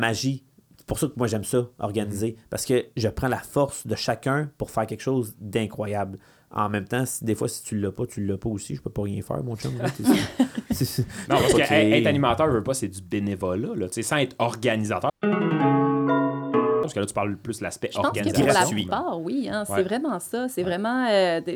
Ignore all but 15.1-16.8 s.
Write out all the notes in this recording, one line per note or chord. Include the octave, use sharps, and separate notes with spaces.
G#3
F#3
E3
D#3
C#3 A4 E5 G#5
F#4 B4 E5 B5
B2 D#4 F#4 A4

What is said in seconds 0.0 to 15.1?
magie pour ça que moi j'aime ça, organiser. Parce que je prends la force de chacun pour faire quelque chose d'incroyable. En même temps, si, des fois, si tu l'as pas, tu l'as pas aussi. Je peux pas rien faire, mon chum. là, Non, parce que être animateur, veut pas, c'est du bénévolat. Là. Tu sais, Sans être organisateur,